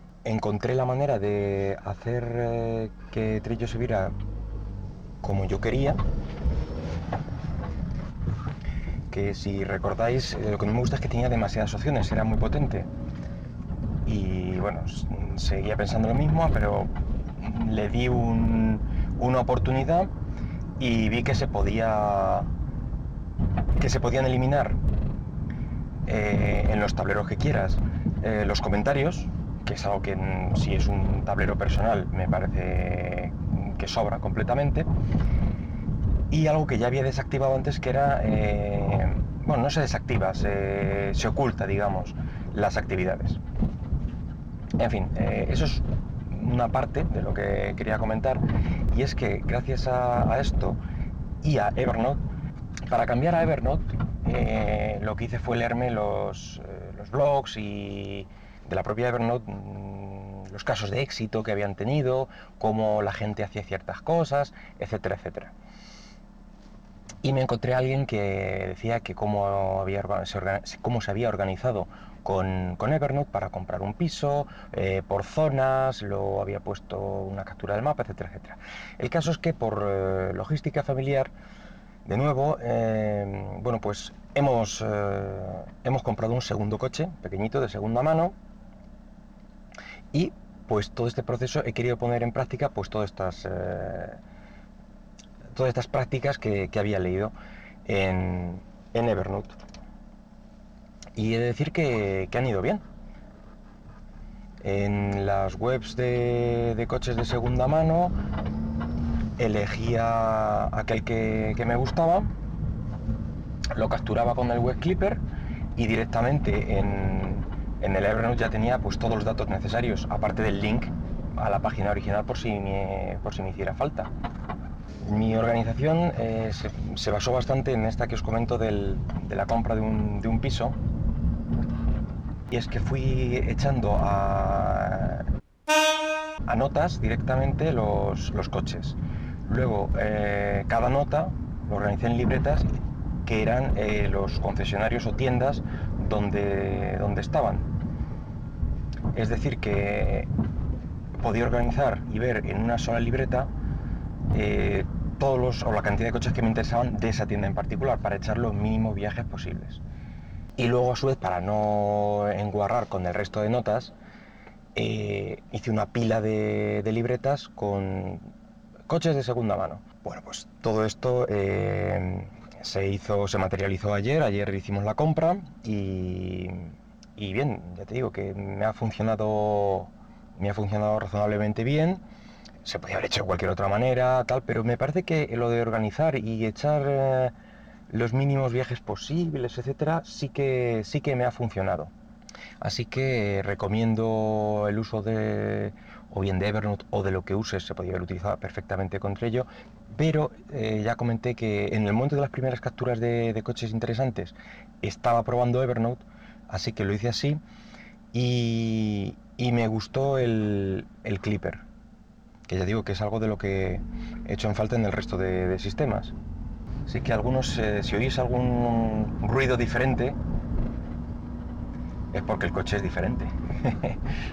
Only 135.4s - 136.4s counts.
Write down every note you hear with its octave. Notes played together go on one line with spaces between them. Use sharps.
D#4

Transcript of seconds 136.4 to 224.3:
notas directamente los, coches. Luego, eh, cada nota lo organicé en libretas que eran eh, los concesionarios o tiendas donde, donde estaban. Es decir, que podía organizar y ver en una sola libreta todos los, o la cantidad de coches que me interesaban de esa tienda en particular para echar los mínimos viajes posibles. Y luego a su vez, para no enguarrar con el resto de notas, eh, hice una pila de, libretas con coches de segunda mano. Bueno, pues todo esto eh, se hizo, se materializó ayer, ayer hicimos la compra y, y bien, ya te digo que me ha funcionado, me ha funcionado razonablemente bien se podía haber hecho de cualquier otra manera, tal, pero me parece que lo de organizar y echar eh, los mínimos viajes posibles, etcétera, sí que, sí que me ha funcionado. Así que recomiendo el uso de, o bien de Evernote o de lo que uses, se podría haber utilizado perfectamente contra ello, pero eh, ya comenté que en el momento de las primeras capturas de, coches interesantes estaba probando Evernote, así que lo hice así y, me gustó el Clipper que ya digo que es algo de lo que he hecho en falta en el resto de, sistemas. Así que algunos, eh, si oís algún ruido diferente, es porque el coche es diferente.